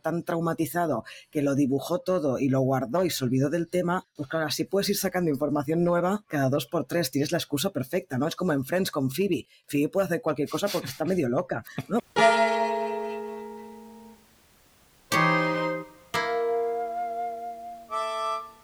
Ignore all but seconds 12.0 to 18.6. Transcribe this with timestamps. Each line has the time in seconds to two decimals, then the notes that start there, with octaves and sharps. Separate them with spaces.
12.16 A3 G#4 A#4
15.12 E3 D#4 G4 C5 C#5 C6
16.14 A#3 E4 A#4 F5
17.91 A4 E5 D6